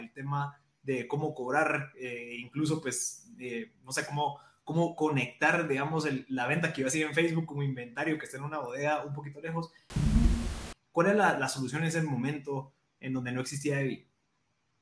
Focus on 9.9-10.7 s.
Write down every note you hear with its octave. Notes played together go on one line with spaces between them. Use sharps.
D3
A3
A#3
F4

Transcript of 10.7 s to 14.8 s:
¿Cuál es la, solución en ese momento en donde no existía Evi?